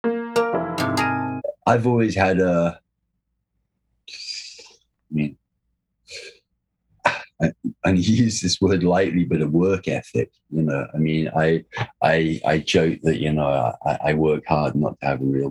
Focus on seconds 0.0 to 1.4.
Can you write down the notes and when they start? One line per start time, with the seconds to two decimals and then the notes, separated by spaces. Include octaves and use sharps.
0.04 A#3
0.36 A#3 A#4
0.53 F1 E3 E4
0.78 G#2 C3
0.97 G#4 A#4 A5 D#7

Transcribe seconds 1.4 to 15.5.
I've always had a. I mean, I, and use this word lightly, but a work ethic. You know, I mean, I I I joke that you know I, I work hard not to have a real